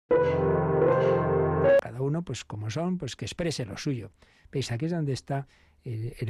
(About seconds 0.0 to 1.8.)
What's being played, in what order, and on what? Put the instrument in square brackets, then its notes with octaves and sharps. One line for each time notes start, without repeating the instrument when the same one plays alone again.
[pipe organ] F2 C3 D#3 [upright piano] B4
[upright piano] B4
C5
C#5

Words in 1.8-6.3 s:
cada uno, pues como son, pues que exprese lo suyo. ¿Veis? Aquí es donde está el,